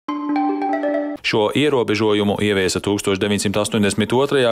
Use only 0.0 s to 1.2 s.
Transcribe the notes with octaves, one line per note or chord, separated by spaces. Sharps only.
D4 C6
D4
G5
G4
G5
D4 E5
D5
D4
E5